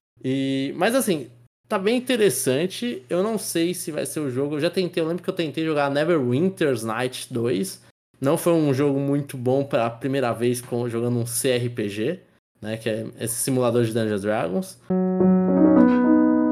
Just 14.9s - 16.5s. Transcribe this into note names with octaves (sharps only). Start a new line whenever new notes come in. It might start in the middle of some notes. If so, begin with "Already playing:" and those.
Already playing: F#3
F#3
C#4
D#4
C#4
B3
D#4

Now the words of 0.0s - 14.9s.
E, mas assim, tá bem interessante. Eu não sei se vai ser o jogo. Eu já tentei, eu lembro que eu tentei jogar Neverwinter's Night 2. Não foi um jogo muito bom para a primeira vez com, jogando um CRPG, né? Que é esse simulador de Dungeons Dragons.